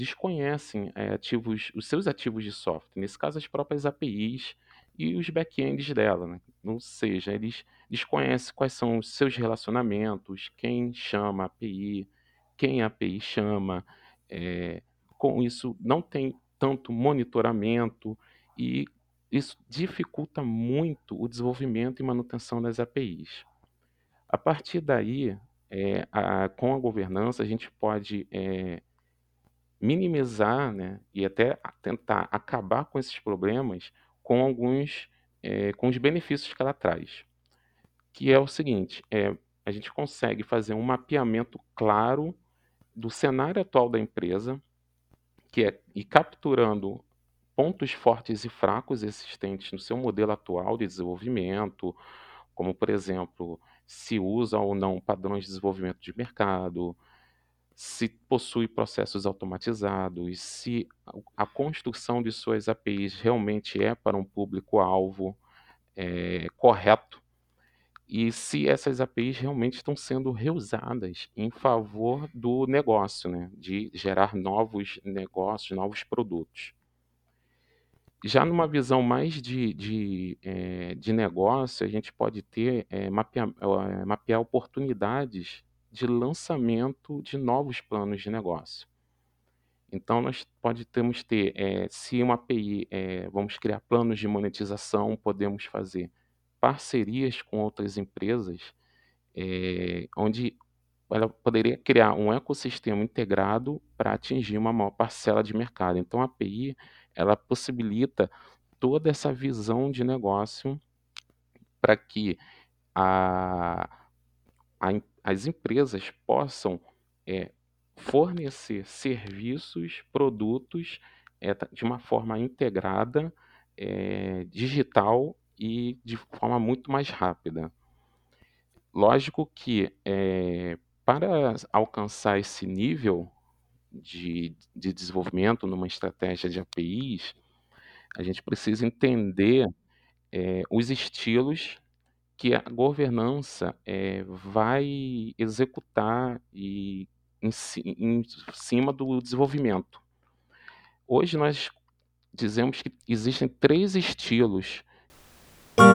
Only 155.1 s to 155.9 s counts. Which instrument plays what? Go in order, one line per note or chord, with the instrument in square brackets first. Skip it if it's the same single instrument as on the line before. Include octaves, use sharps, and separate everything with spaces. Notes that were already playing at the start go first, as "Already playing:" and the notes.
[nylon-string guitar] A#2 G3 G#3 [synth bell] A#4 C#6 F6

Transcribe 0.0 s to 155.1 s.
desconhecem é, ativos, os seus ativos de software, nesse caso as próprias APIs e os backends dela. Né? Ou seja, eles desconhecem quais são os seus relacionamentos, quem chama a API, quem a API chama. É, com isso, não tem tanto monitoramento e isso dificulta muito o desenvolvimento e manutenção das APIs. A partir daí, é, a, com a governança, a gente pode é, minimizar né, e até tentar acabar com esses problemas com alguns é, com os benefícios que ela traz. Que é o seguinte: é, a gente consegue fazer um mapeamento claro do cenário atual da empresa, que é ir capturando pontos fortes e fracos existentes no seu modelo atual de desenvolvimento, como, por exemplo, se usa ou não padrões de desenvolvimento de mercado, se possui processos automatizados, se a construção de suas APIs realmente é para um público-alvo é, correto e se essas APIs realmente estão sendo reusadas em favor do negócio, né, de gerar novos negócios, novos produtos. Já numa visão mais de, de, é, de negócio, a gente pode ter é, mapear, é, mapear oportunidades de lançamento de novos planos de negócio. Então, nós podemos ter, é, se uma API, é, vamos criar planos de monetização, podemos fazer parcerias com outras empresas, é, onde ela poderia criar um ecossistema integrado para atingir uma maior parcela de mercado. Então, a API ela possibilita toda essa visão de negócio para que a, a, as empresas possam é, fornecer serviços, produtos é, de uma forma integrada, é, digital e de forma muito mais rápida. Lógico que é, para alcançar esse nível de, de desenvolvimento numa estratégia de APIs, a gente precisa entender é, os estilos que a governança é, vai executar e em, em cima do desenvolvimento. Hoje nós dizemos que existem três estilos